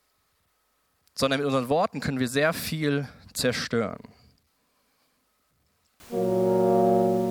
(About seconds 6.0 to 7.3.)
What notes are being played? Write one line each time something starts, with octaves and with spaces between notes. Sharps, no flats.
A#2 F#3 A#3